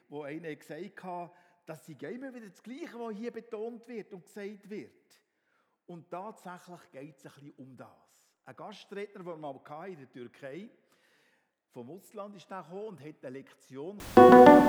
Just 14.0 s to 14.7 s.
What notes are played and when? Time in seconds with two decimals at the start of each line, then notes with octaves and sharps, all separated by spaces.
14.17 B3 F#4
14.32 B3
14.46 D4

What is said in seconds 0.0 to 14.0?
wo einer gesagt hat, dass sie immer wieder das Gleiche, was hier betont wird und gesagt wird. Und tatsächlich geht es ein bisschen um das. Ein Gastredner, den wir mal in der Türkei vom Ausland ist er gekommen und hat eine Lektion